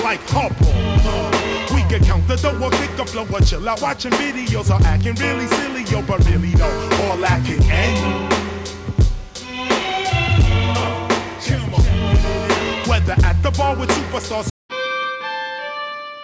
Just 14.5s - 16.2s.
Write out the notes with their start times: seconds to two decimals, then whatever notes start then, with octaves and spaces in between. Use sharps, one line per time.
14.70 C5 D6
15.21 C5 A5
15.60 D5